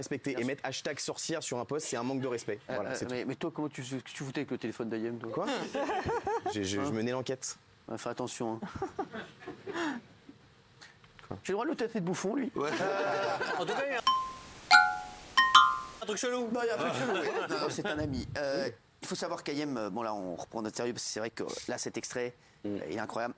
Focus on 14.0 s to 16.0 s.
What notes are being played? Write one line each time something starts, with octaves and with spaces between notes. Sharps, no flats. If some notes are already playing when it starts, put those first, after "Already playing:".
C6
F#5 G#5 F6 F#6
C6 A#6
C6 D6 D#6 F6